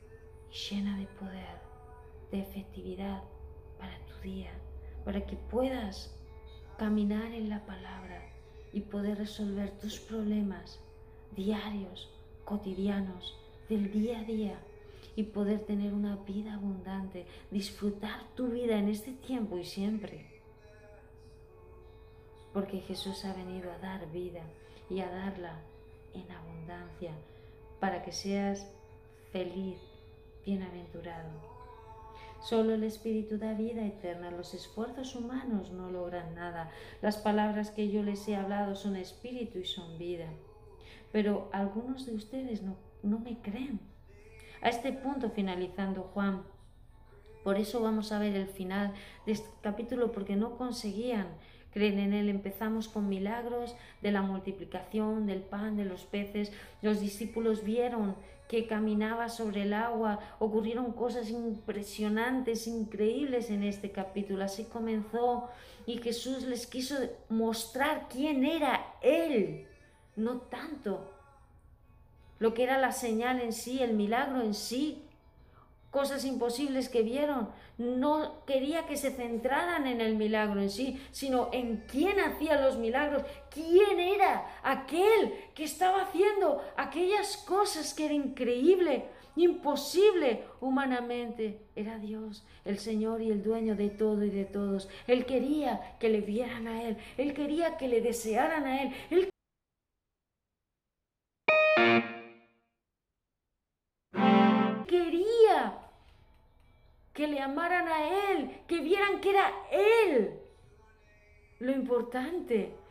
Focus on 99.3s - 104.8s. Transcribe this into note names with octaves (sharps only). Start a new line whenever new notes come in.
D#5
A#3 F4
C3 G3 A3 C4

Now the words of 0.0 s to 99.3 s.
y llena de poder, de efectividad para tu día, para que puedas caminar en la palabra y poder resolver tus problemas diarios, cotidianos, del día a día y poder tener una vida abundante, disfrutar tu vida en este tiempo y siempre porque Jesús ha venido a dar vida y a darla en abundancia para que seas feliz, bienaventurado. Solo el Espíritu da vida eterna, los esfuerzos humanos no logran nada. Las palabras que yo les he hablado son espíritu y son vida. Pero algunos de ustedes no, no me creen. A este punto finalizando Juan, por eso vamos a ver el final de este capítulo, porque no conseguían creen en Él. Empezamos con milagros de la multiplicación del pan, de los peces. Los discípulos vieron que caminaba sobre el agua. Ocurrieron cosas impresionantes, increíbles en este capítulo. Así comenzó y Jesús les quiso mostrar quién era Él, no tanto lo que era la señal en sí, el milagro en sí, cosas imposibles que vieron. No quería que se centraran en el milagro en sí, sino en quién hacía los milagros, quién era aquel que estaba haciendo aquellas cosas que era increíble, imposible humanamente. Era Dios, el Señor y el dueño de todo y de todos. Él quería que le vieran a Él, Él quería que le desearan a Él, Él